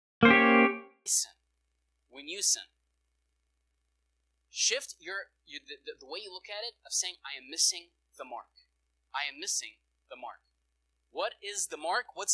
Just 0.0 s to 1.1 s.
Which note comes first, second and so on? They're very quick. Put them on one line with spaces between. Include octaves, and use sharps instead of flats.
A#3 C5 C#4 G4 C#5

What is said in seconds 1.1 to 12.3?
sin, when you sin, shift your, the, the, the way you look at it of saying, I am missing the mark. I am missing the mark. What is the mark? What's